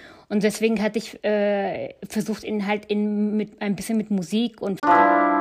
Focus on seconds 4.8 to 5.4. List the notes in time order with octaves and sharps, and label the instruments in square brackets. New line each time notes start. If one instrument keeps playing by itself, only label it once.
[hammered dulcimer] D4
F3
E4
G3